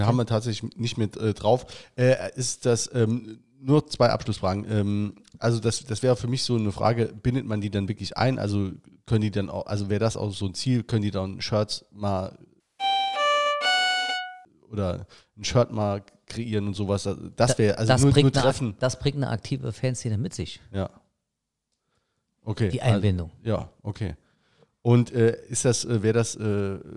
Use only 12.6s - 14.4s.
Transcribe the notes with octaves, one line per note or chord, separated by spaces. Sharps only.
G5
D5
F#5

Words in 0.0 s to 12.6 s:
haben wir tatsächlich nicht mit äh, drauf. Äh, ist das ähm, nur zwei Abschlussfragen. Ähm, also das, das wäre für mich so eine Frage, bindet man die dann wirklich ein? Also können die dann auch, also wäre das auch so ein Ziel, können die dann Shirts mal